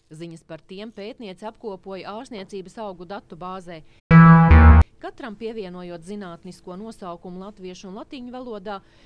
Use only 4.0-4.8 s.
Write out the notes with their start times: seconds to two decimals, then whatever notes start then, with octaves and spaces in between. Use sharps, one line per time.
4.11 E3
4.51 D#2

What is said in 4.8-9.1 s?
katram pievienojot zinātnisko nosaukumu latviešu un latīņu valodā,